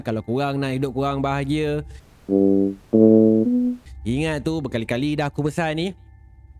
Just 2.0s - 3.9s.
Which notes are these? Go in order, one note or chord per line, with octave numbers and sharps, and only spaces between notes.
G2
A2
B3